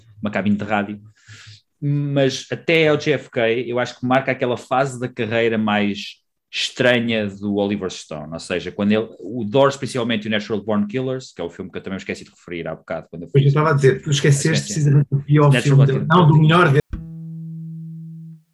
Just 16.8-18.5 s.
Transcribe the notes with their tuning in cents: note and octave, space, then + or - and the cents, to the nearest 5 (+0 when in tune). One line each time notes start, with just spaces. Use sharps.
E3 -25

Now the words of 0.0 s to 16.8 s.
uma cabine de rádio. Mas até ao JFK, eu acho que marca aquela fase da carreira mais estranha do Oliver Stone, ou seja, quando ele, o Doors, principalmente o Natural Born Killers, que é o filme que eu também esqueci de referir há bocado. Quando eu, eu estava a dizer, tu esqueceste precisamente do pior filme, não, do melhor,